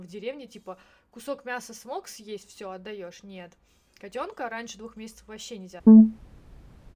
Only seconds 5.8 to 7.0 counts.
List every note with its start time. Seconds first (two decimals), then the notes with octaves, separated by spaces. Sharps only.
5.86 A3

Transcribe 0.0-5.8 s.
в деревне типа кусок мяса смог съесть, все отдаешь. Нет. Котенка раньше двух месяцев вообще нельзя